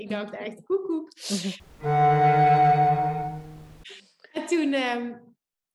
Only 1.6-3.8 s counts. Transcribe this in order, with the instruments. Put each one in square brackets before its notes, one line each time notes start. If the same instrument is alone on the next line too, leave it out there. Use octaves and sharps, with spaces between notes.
[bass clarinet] D3 [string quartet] D#3 [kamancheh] F#5